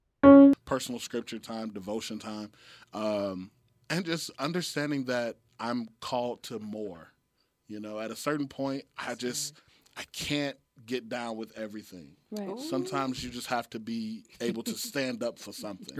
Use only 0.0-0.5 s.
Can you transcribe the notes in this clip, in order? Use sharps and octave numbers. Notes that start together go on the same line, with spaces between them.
C#4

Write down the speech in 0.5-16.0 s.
personal scripture time, devotion time, um, and just understanding that I'm called to more. You know, at a certain point, I just, I can't get down with everything. Right. Sometimes you just have to be able to stand up for something.